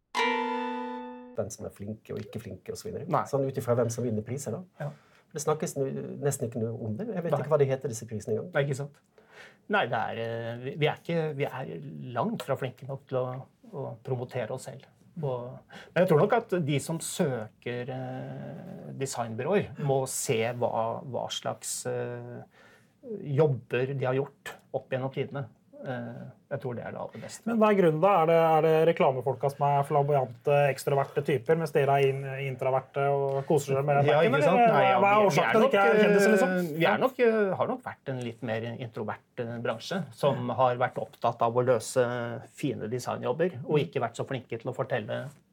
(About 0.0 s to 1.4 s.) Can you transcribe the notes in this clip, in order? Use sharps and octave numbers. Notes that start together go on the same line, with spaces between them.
B3 A#4 A5 B5 C6